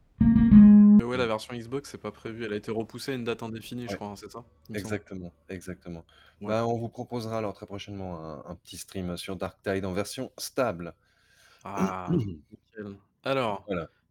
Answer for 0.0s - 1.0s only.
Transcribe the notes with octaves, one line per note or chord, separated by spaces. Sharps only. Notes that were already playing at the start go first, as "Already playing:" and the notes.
A#3
A#3
G#3